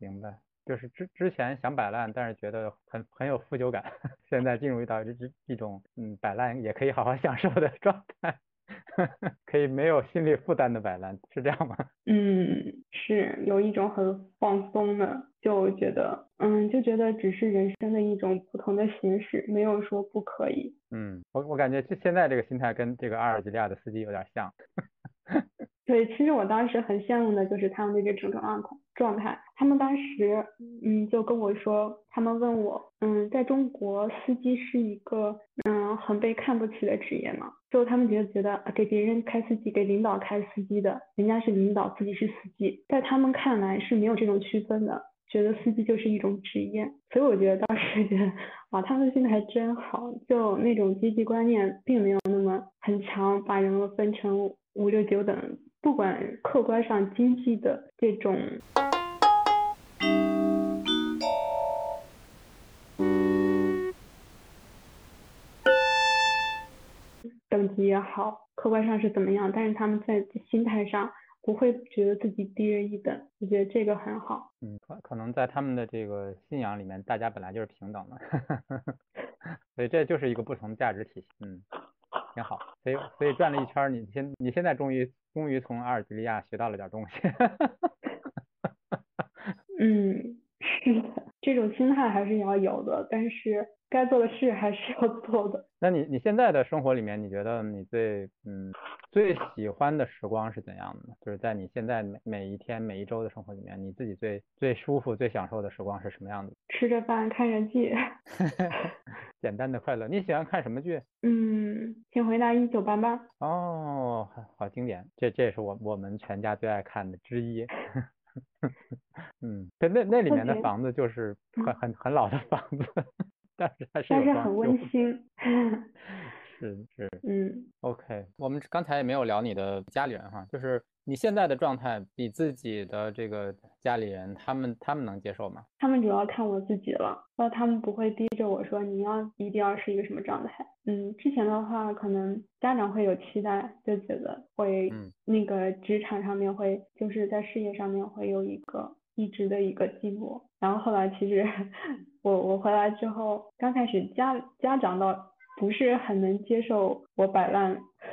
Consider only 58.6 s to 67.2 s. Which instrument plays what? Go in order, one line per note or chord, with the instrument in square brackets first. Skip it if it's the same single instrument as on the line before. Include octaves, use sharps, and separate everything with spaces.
[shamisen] C#4
F4
G#4
G#4
[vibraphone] G3 C#4 D#4 G4 E5
A#3 D#4 F#4
C#5 D5 E5 F5 A5 A#5
[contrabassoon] G2 [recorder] F#4
[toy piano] C5 [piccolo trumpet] A5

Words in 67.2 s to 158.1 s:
等级也好，客观上是怎么样，但是他们在心态上不会觉得自己低人一等，我觉得这个很好。嗯，可可能在他们的这个信仰里面，大家本来就是平等的，所以这就是一个不同价值体系。嗯。挺好，所以所以转了一圈，你现你现在终于终于从阿尔及利亚学到了点东西。嗯，是的，这种心态还是要有的，但是。该做的事还是要做的。那你你现在的生活里面，你觉得你最嗯最喜欢的时光是怎样的呢？就是在你现在每每一天每一周的生活里面，你自己最最舒服、最享受的时光是什么样的？吃着饭看着剧，简单的快乐。你喜欢看什么剧？嗯，请回答一九八八。哦，好经典，这这也是我我们全家最爱看的之一。嗯，对那那里面的房子就是很很很老的房子。但是还是但是很温馨，是是嗯，OK，我们刚才也没有聊你的家里人哈，就是你现在的状态比自己的这个家里人他们他们能接受吗？他们主要看我自己了，那他们不会逼着我说你要一定要是一个什么状态。嗯，之前的话可能家长会有期待，就觉得会那个职场上面会就是在事业上面会有一个。一直的一个进步，然后后来其实我我回来之后，刚开始家家长倒不是很能接受我摆烂，